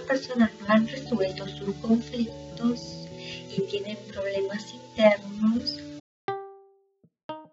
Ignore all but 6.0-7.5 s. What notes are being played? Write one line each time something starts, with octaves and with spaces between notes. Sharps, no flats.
G4
D#4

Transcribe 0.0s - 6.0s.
personas no han resuelto sus conflictos y tienen problemas internos,